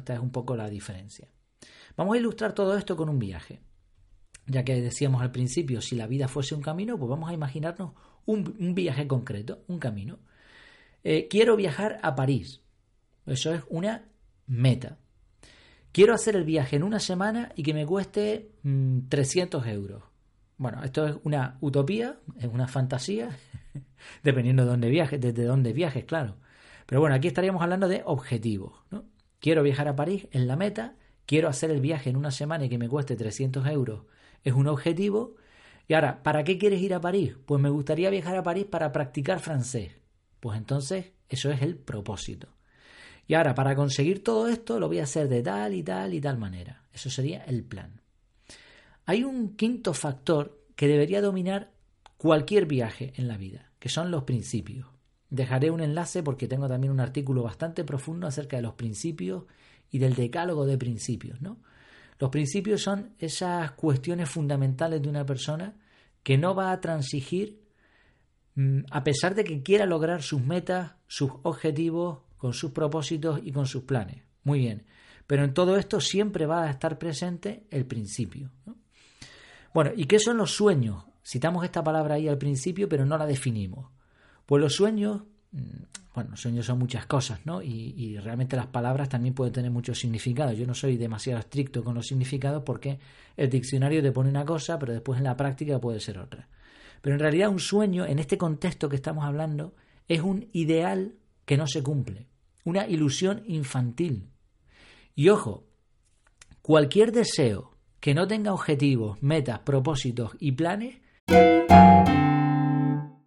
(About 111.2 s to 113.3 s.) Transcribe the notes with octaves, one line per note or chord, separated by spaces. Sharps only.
E4 B4 F5
F#2 E3 G4 F5 G#5
D3 C4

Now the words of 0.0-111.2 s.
Esta es un poco la diferencia. Vamos a ilustrar todo esto con un viaje. Ya que decíamos al principio, si la vida fuese un camino, pues vamos a imaginarnos un, viaje concreto, un camino. Eh, quiero viajar a París. Eso es una meta. Quiero hacer el viaje en una semana y que me cueste 300 mm, euros. Bueno, esto es una utopía, es una fantasía, dependiendo de dónde viajes, desde dónde viajes, claro. Pero bueno, aquí estaríamos hablando de objetivos. ¿no? Quiero viajar a París, es la meta. Quiero hacer el viaje en una semana y que me cueste 300 euros, es un objetivo. Y ahora, ¿para qué quieres ir a París? Pues me gustaría viajar a París para practicar francés. Pues entonces, eso es el propósito. Y ahora, para conseguir todo esto, lo voy a hacer de tal y tal y tal manera. Eso sería el plan. Hay un quinto factor que debería dominar cualquier viaje en la vida, que son los principios. Dejaré un enlace porque tengo también un artículo bastante profundo acerca de los principios y del decálogo de principios, ¿no? Los principios son esas cuestiones fundamentales de una persona que no va a transigir mm, a pesar de que quiera lograr sus metas, sus objetivos con sus propósitos y con sus planes. Muy bien. Pero en todo esto siempre va a estar presente el principio. Bueno, ¿y qué son los sueños? Citamos esta palabra ahí al principio, pero no la definimos. Pues los sueños, mm, bueno, los sueños son muchas cosas, ¿no? Y, y, realmente las palabras también pueden tener muchos significados. Yo no soy demasiado estricto con los significados porque el diccionario te pone una cosa, pero después en la práctica puede ser otra. Pero en realidad un sueño, en este contexto que estamos hablando, es un ideal que no se cumple una ilusión infantil. Y ojo, cualquier deseo que no tenga objetivos, metas, propósitos y planes